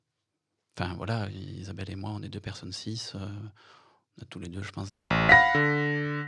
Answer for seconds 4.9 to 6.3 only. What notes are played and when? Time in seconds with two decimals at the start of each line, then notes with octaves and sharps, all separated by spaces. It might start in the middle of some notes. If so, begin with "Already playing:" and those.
5.10 A1
5.29 F5 F#5 B5 A#6 B6
5.55 D3